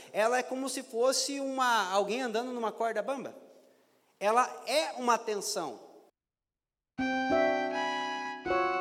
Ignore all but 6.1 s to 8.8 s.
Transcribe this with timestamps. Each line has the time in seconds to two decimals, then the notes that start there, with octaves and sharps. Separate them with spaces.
6.99 C4 G5
7.30 D4 F#4 E5
7.73 G#5 B5
8.46 F4 F#4 C#5 F#5 E6